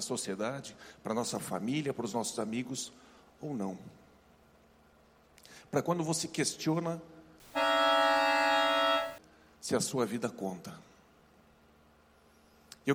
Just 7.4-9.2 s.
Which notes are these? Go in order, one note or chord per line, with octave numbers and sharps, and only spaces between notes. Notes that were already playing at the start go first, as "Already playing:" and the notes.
C#4 D4 E5 G#5 A#5